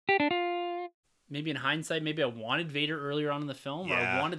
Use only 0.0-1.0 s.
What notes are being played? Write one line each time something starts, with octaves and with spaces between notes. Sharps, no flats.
G4
D4
F4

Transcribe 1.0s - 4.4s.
Maybe in hindsight, maybe I wanted Vader earlier on in the film, or I wanted